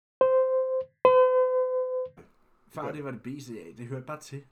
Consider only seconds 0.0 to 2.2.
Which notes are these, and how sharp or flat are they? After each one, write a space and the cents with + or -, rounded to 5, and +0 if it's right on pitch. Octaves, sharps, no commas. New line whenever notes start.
C5 -10
C5 -45